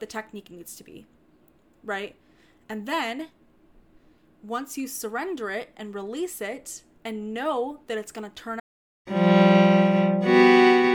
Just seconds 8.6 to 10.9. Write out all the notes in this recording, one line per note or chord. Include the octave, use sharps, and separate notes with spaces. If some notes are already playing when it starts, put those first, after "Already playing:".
F3 G3
B3 F#4 G4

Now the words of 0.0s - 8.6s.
the technique needs to be, right? And then once you surrender it and release it and know that it's going to turn